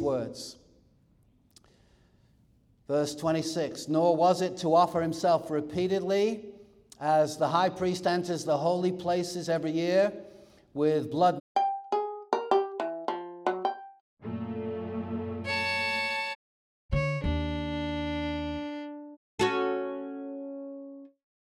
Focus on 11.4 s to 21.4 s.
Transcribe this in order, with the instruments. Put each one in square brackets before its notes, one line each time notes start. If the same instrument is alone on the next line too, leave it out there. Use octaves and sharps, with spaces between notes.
[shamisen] G5
G#4
A#4
G4
E3
F3
F#3
G5
[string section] F#2 A#2 A3
[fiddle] C#5 A5
[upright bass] D3 [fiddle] C#5
[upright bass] D#2 [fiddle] D4
[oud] C#4 F#4 A4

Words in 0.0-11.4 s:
words. Verse 26 Nor was it to offer himself repeatedly, as the high priest enters the holy places every year with blood